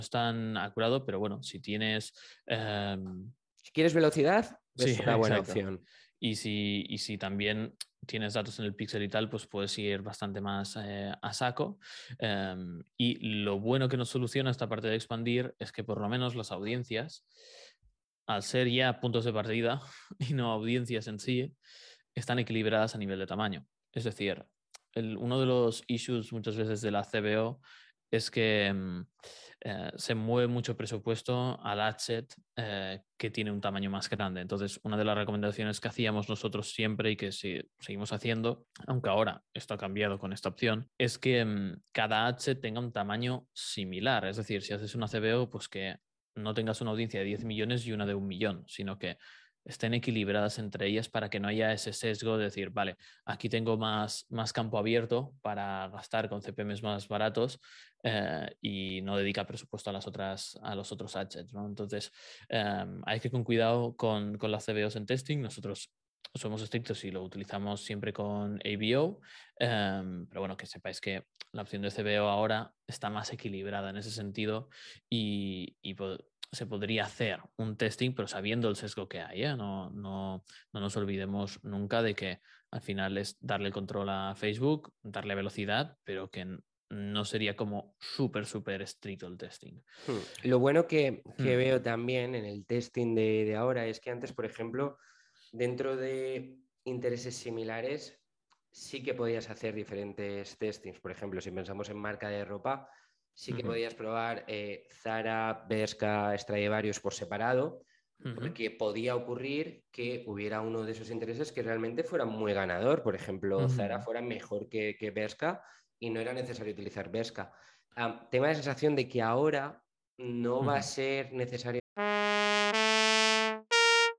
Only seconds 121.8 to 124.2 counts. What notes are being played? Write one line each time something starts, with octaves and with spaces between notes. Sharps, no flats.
G#3
A3
A#4